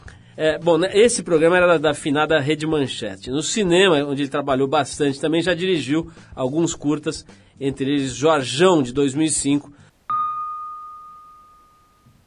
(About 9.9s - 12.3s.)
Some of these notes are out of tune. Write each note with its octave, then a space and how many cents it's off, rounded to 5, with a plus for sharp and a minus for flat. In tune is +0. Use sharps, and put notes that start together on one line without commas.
D#6 -20